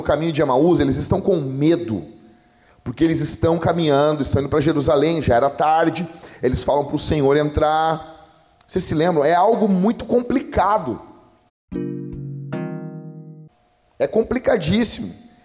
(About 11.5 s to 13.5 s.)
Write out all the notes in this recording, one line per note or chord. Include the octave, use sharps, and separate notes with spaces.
C#3 F#3 B3 D4 F4 A#4
C#3
D#3 E3 G3 C4 F4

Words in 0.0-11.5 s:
caminho de Emaús, eles estão com medo, porque eles estão caminhando, estão indo para Jerusalém, já era tarde, eles falam para o Senhor entrar. Vocês se lembram? É algo muito complicado,